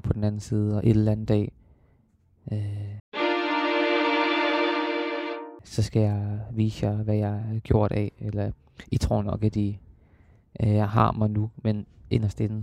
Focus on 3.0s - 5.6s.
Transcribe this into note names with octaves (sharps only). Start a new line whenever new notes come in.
D4 D#4 F4 A#4 D5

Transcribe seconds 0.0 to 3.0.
på den anden side, og et eller andet dag, øh,